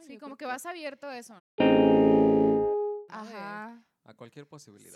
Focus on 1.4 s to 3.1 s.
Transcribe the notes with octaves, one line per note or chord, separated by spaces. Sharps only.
A1 C4 D#4 G#4